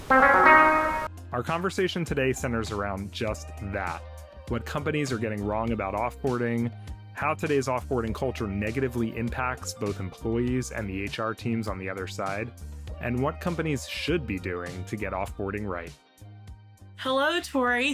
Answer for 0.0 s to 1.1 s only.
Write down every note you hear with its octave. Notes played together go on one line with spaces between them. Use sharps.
C4
C#4
F#3
D#4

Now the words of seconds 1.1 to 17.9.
Our conversation today centers around just that what companies are getting wrong about offboarding, how today's offboarding culture negatively impacts both employees and the HR teams on the other side, and what companies should be doing to get offboarding right. Hello, Tori.